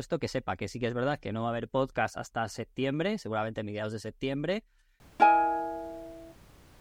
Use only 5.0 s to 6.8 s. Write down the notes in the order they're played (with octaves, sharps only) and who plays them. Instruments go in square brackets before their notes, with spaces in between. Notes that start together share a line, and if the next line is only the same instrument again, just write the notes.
[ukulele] E4 A#4 D#5 G#5